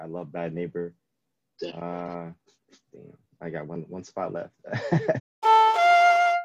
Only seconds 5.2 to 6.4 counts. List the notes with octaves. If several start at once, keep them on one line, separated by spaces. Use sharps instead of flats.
A4
F5